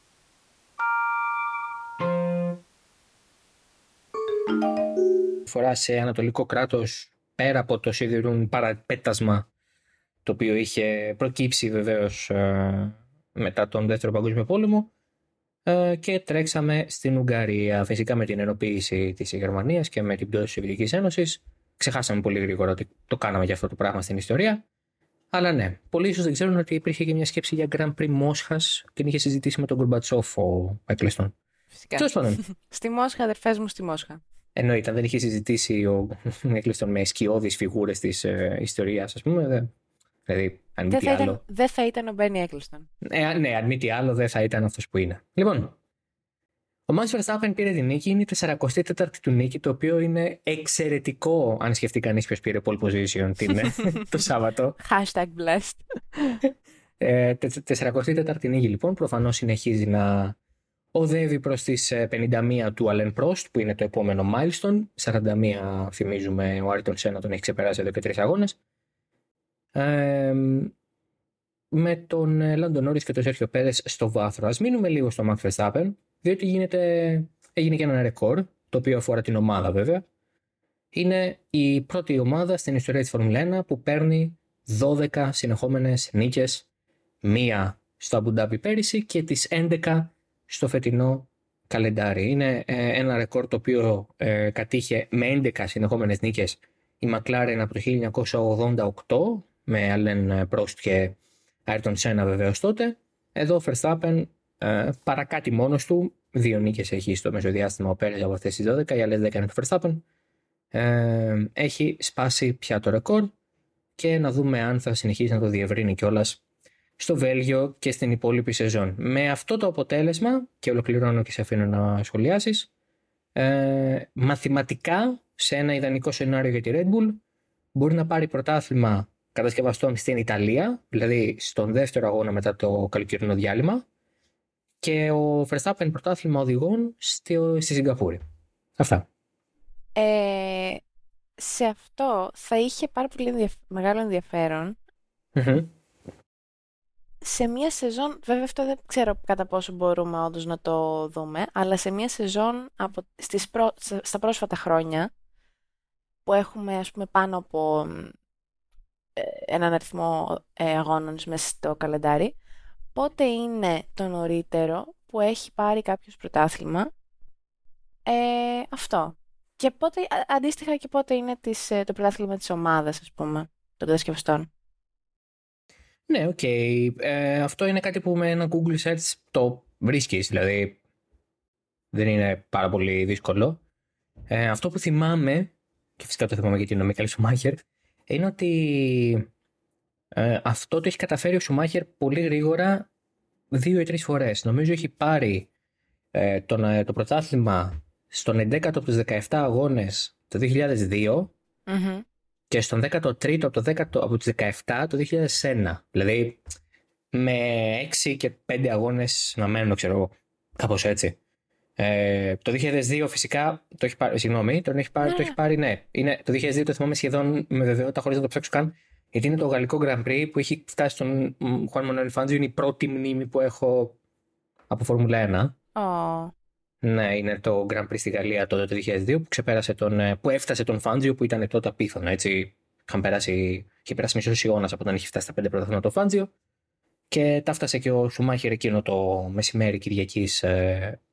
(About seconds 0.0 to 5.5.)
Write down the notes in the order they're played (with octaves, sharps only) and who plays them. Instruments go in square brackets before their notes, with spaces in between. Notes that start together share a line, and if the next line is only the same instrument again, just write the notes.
[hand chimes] A#5 F6 [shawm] D6
[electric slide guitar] F3 F4 C5
[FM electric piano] A4 C#6 D6
[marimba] G#4
A3 D#4 F4
[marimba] D#5 G5 [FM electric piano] F5 D6
[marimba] D#5
[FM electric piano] F#4 G4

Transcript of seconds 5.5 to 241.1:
φορά σε ανατολικό κράτος πέρα από το σιδηρούν παραπέτασμα το οποίο είχε προκύψει βεβαίως ε, μετά τον Δεύτερο Παγκόσμιο Πόλεμο ε, και τρέξαμε στην Ουγγαρία φυσικά με την ενοποίηση της Γερμανίας και με την πτώση της Σοβιετικής Ένωσης ξεχάσαμε πολύ γρήγορα ότι το κάναμε για αυτό το πράγμα στην ιστορία αλλά ναι, πολλοί ίσως δεν ξέρουν ότι υπήρχε και μια σκέψη για Grand Prix Μόσχας και την είχε συζητήσει με τον Γκουρμπατσόφ ο Εκλεστόν. Φυσικά. Τέλος πάντων, Στη Μόσχα, αδερφές μου στη Μόσχα. Εννοείται, αν δεν είχε συζητήσει ο Έκλειστον με σκιώδεις φιγούρες της ε, ιστορίας, ας πούμε, δε, δηλαδή, αν μη Δεν τι θα, άλλο. ήταν, δεν θα ήταν ο Μπένι Έκλειστον. Ε, ναι, αν μη τι άλλο, δεν θα ήταν αυτός που είναι. Λοιπόν, ο Max Verstappen πήρε την νίκη, είναι η 44η του νίκη, το οποίο είναι εξαιρετικό αν σκεφτεί κανείς ποιος πήρε pole position την, ε, το Σάββατο. Hashtag blessed. Ε, τε- 44η νίκη λοιπόν, προφανώς συνεχίζει να οδεύει προς τις ε, 51 του Allen Prost που είναι το επόμενο milestone. 41 θυμίζουμε ο Άριτον Σένα τον έχει ξεπεράσει εδώ και τρεις αγώνες. Ε, με τον ε, Lando Norris και τον Σέρχιο Πέρες στο βάθρο. Ας μείνουμε λίγο στο Max Verstappen, διότι γίνεται, έγινε και ένα ρεκόρ, το οποίο αφορά την ομάδα βέβαια. Είναι η πρώτη ομάδα στην ιστορία της Φόρμουλα 1 που παίρνει 12 συνεχόμενες νίκες, μία στο Αμπουντάμπι πέρυσι και τις 11 στο φετινό καλεντάρι. Είναι ε, ένα ρεκόρ το οποίο ε, κατήχε με 11 συνεχόμενες νίκες η McLaren από το 1988 με Allen Prost και Ayrton Senna βεβαίως τότε. Εδώ ο Verstappen ε, παρακάτει μόνος του, δύο νίκες έχει στο μεσοδιάστημα ο Πέρες από αυτές τις 12, οι άλλες 10 είναι του Verstappen. Ε, έχει σπάσει πια το ρεκόρ και να δούμε αν θα συνεχίσει να το διευρύνει κιόλας στο Βέλγιο και στην υπόλοιπη σεζόν. Με αυτό το αποτέλεσμα, και ολοκληρώνω και σε αφήνω να σχολιάσεις, ε, μαθηματικά σε ένα ιδανικό σενάριο για τη Red Bull μπορεί να πάρει πρωτάθλημα κατασκευαστών στην Ιταλία, δηλαδή στον δεύτερο αγώνα μετά το καλοκαιρινό διάλειμμα, και ο Verstappen πρωτάθλημα οδηγών στη, στη Σιγκαπούρη. Αυτά. Ε, σε αυτό θα είχε πάρα πολύ μεγάλο Σε μία σεζόν, βέβαια αυτό δεν ξέρω κατά πόσο μπορούμε όντως να το δούμε, αλλά σε μία σεζόν από, στις στα πρόσφατα χρόνια, που έχουμε ας πούμε πάνω από ε, έναν αριθμό ε, αγώνων μέσα στο καλεντάρι, πότε είναι το νωρίτερο που έχει πάρει κάποιος πρωτάθλημα; Ε, αυτό. Και πότε, αντίστοιχα και πότε είναι τις, ε, το πρωτάθλημα της ομάδας, ας πούμε, των κατασκευαστών. Ναι, OK. Okay. Ε, αυτό είναι κάτι που με ένα Google Search το βρίσκεις, δηλαδή δεν είναι πάρα πολύ δύσκολο. Ε, αυτό που θυμάμαι, και φυσικά το θυμάμαι γιατί είναι ο Μίκαελ Σουμάχερ, είναι ότι ε, αυτό το έχει καταφέρει ο Σουμάχερ πολύ γρήγορα δύο ή τρεις φορές. Νομίζω έχει πάρει ε, το, ε, το πρωτάθλημα στον 11ο από τους 17 αγώνες το 2002 και στον 13ο από, το 10, από τους 17 το 2001. Δηλαδή με 6 και 5 αγώνες να μένουν, ξέρω εγώ, κάπως έτσι. Ε, το 2002 φυσικά το έχει πάρει, συγγνώμη, το έχει πάρει, το έχει πάρει ναι. Είναι, το 2002 το θυμάμαι σχεδόν με βεβαιότητα χωρίς να το ψάξω καν, γιατί είναι το γαλλικό Grand Prix που έχει φτάσει στον Juan Manuel Fangio, είναι η πρώτη μνήμη που έχω από Φόρμουλα 1. Oh. Ναι, είναι το Grand Prix στη Γαλλία τότε το 2002 που, ξεπέρασε τον, ε, που έφτασε τον Φάντζιο που ήταν τότε απίθανο. Έτσι, είχαν περάσει, είχε περάσει μισός αιώνας από όταν είχε φτάσει στα πέντε πρωταθλήματα το Φάντζιο. Και τα φτάσε και ο Σουμάχερ εκείνο το μεσημέρι Κυριακής ε,